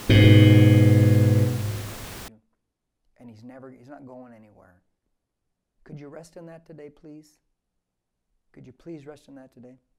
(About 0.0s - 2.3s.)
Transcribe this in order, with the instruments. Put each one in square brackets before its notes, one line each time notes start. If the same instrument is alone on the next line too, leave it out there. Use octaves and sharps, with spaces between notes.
[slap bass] G#2 B2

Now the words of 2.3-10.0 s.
you. And He's never, He's not going anywhere. Could you rest in that today, please? Could you please rest in that today?